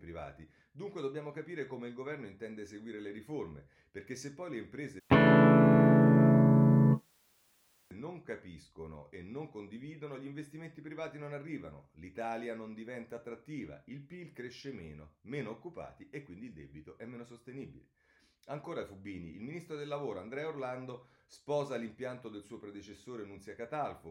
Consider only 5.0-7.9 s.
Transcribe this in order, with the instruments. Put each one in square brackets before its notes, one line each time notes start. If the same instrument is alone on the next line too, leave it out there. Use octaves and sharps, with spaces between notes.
[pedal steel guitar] C#3 E3 A3 D4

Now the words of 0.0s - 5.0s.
privati. Dunque dobbiamo capire come il governo intende eseguire le riforme, perché se poi le imprese